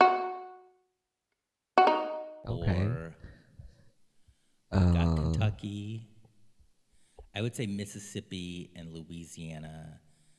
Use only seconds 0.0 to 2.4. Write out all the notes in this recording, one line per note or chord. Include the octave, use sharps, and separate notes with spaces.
F#4
F#4
D#4